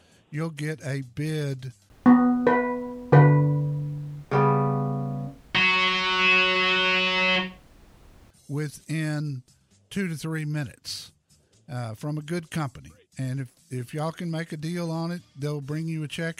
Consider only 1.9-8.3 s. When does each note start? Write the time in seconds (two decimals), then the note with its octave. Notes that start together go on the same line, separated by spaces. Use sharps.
2.06 B3
2.47 B4
3.12 D3 B4
4.31 C#3 G3 B3
5.55 F#3 F#4